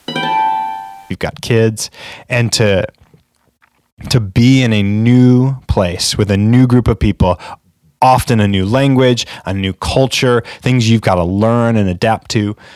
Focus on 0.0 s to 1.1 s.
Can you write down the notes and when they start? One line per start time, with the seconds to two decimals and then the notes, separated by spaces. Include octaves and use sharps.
0.08 B5
0.16 G5
0.23 A5